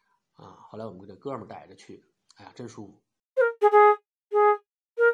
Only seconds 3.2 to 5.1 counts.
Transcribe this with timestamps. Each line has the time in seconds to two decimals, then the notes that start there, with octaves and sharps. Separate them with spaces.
3.37 C5
3.41 A#4
3.61 G#4
3.71 G#4
4.32 G#4
4.98 A#4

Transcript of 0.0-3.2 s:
啊，后来我们这哥们带着去，哎呀，真舒服。